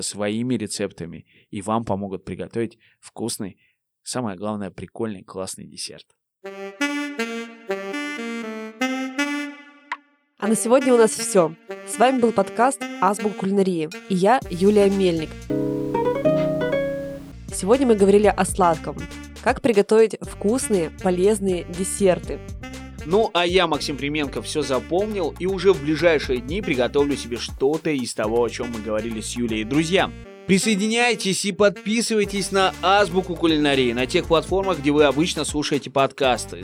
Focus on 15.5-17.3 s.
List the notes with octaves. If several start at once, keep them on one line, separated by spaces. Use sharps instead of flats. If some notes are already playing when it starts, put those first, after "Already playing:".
Already playing: C#3 G#3 D#4 B4
A#4
B4
C#5
D#3 F#3 C#4 D#5
B4
C#5